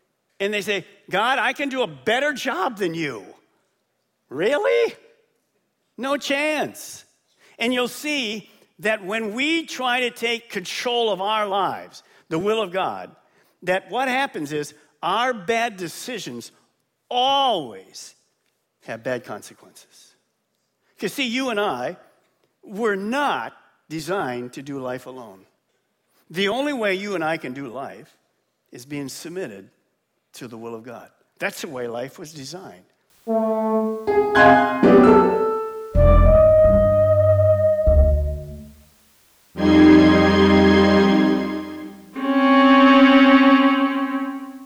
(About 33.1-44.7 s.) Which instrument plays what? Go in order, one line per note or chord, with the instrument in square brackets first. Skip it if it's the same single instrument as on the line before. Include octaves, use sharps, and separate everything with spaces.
[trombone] A3
[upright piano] G#4
D#5 F5 G#5 C6 F#6 G#6
F#3 B3 G4 D5
A4 E6
[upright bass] E1 D#4 [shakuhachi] D5
[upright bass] G2 [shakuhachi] D#5
[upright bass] G2
D2
[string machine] F2 G3 D#4 C6 G#6
[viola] C4 C#4